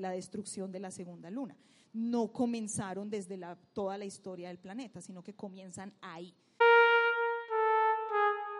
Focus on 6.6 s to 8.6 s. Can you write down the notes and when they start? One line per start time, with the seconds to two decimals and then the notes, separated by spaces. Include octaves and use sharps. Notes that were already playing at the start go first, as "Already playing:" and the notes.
Already playing: A#4
7.51 A4
8.12 G#4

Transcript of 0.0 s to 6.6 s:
la destrucción de la segunda luna. No comenzaron desde la, toda la historia del planeta, sino que comienzan ahí.